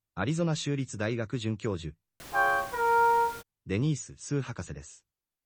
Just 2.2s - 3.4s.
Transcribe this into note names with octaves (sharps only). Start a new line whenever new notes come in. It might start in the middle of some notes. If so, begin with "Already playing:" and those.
F4 G#4 C#5 G5
A#4